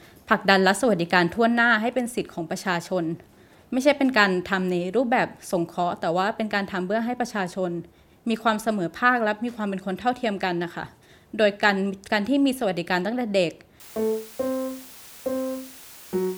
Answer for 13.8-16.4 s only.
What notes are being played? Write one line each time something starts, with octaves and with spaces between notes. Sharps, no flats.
A3
C4
C4
F#3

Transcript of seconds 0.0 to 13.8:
ผลักดันและสวัสดิการทั่วหน้าให้เป็นสิทธิ์ของประชาชนไม่ใช่เป็นการทำในรูปแบบสงเคราะห์ แต่ว่าเป็นการทำเพื่อให้ประชาชนมีความเสมอภาคและมีความเป็นคนเท่าเทียมกันนะคะโดยการการที่มีสวัสดิการตั้งแต่เด็ก